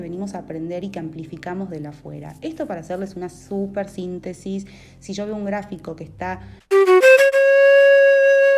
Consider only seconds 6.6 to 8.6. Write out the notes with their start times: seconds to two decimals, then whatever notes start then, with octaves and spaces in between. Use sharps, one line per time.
6.71 G4
6.86 F#4
7.02 C5
7.18 C#5
7.33 C#5